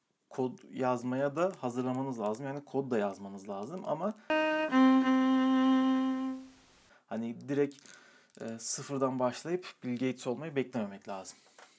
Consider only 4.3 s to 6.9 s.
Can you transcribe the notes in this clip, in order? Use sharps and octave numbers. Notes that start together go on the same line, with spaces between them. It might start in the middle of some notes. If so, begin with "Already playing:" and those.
Already playing: D#4
C4
C4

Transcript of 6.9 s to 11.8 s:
hani direkt e, sıfırdan başlayıp Bill Gates olmayı beklememek lazım.